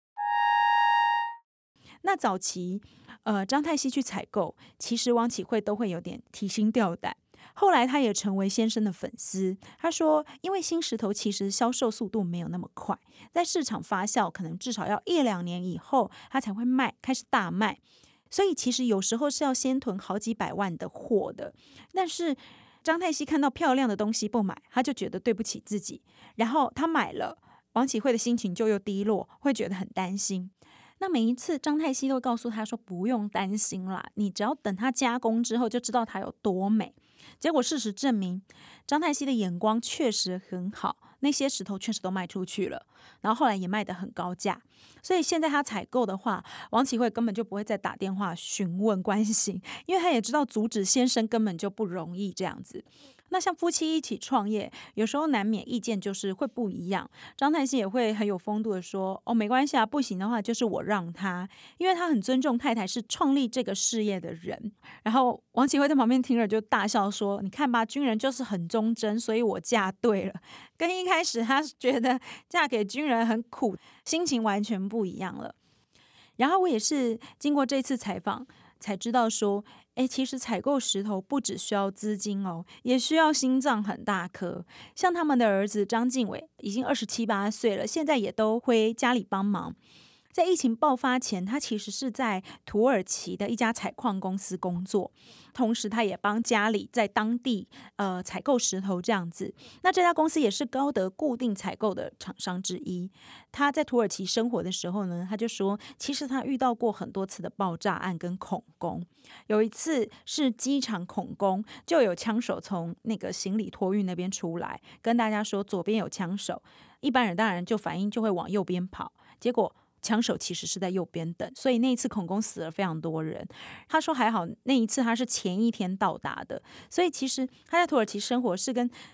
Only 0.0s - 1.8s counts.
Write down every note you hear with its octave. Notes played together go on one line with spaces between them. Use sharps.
G#5 A#5